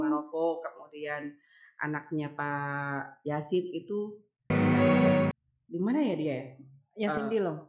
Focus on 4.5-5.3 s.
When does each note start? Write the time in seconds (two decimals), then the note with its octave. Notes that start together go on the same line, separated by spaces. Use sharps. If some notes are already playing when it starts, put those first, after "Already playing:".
Already playing: G#2 D#3 F#3 B3
4.78 C#5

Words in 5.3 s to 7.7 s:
di mana ya dia? ya? Ya Eh, Cindy loh.